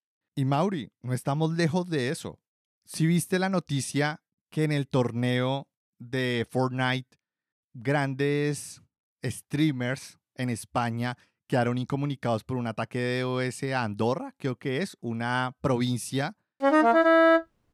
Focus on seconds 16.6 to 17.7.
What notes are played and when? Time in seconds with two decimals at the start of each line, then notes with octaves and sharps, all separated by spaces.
16.61 C#4
16.72 D#4
16.82 A#3
16.93 E4
17.04 E4